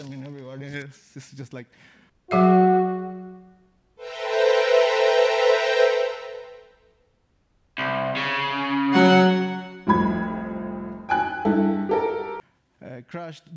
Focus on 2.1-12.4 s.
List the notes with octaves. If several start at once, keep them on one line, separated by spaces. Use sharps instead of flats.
F#3 F#4 G#4 E5
A4 B4 C5 E5 G5 A#5
C2
C#3
F#3 F#5
F1 C2 F2 B5 G#6
G5 G#5 F#6
G2 E4 A4
G4 A4 A#4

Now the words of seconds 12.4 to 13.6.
uh, crushed.